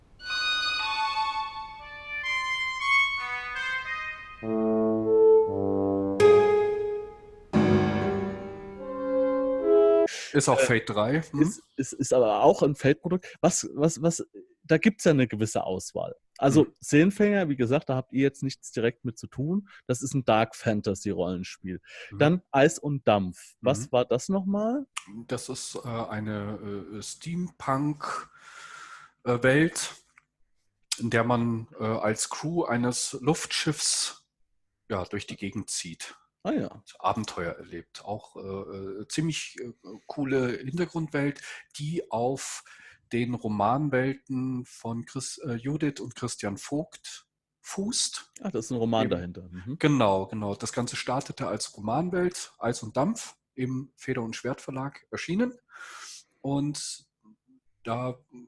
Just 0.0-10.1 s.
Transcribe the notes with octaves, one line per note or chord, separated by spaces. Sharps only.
D#6 F#6
A5 C#6
D5
C6
C#6
B3
C5
D#5
A2
A4
G2
G#4
G#1 D2 G2
G3
C#4 C5
E4 G#4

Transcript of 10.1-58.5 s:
Ist auch Fate 3. Hm? Ist, ist, ist aber auch ein Feldprodukt. Was, was, was, da gibt es ja eine gewisse Auswahl. Also mhm. Seelenfänger, wie gesagt, da habt ihr jetzt nichts direkt mit zu tun. Das ist ein Dark Fantasy Rollenspiel. Mhm. Dann Eis und Dampf. Was mhm. war das nochmal? Das ist äh, eine äh, Steampunk äh, Welt, in der man äh, als Crew eines Luftschiffs ja, durch die Gegend zieht. Ah ja. Abenteuer erlebt. Auch äh, äh, ziemlich äh, coole Hintergrundwelt, die auf den Romanwelten von Chris, äh, Judith und Christian Vogt fußt. Ah, das ist ein Roman im, dahinter. Mhm. Genau, genau. Das Ganze startete als Romanwelt, Eis und Dampf im Feder- und Schwert Verlag erschienen. Und da